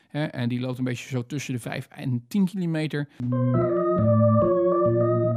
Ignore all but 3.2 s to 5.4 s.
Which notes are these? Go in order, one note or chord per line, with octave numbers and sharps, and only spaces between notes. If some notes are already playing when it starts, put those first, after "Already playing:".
Already playing: B2
C5
F3 E5
D#5
D5
D#5
A2 D5
F3 C#5
D5
A#2
D#5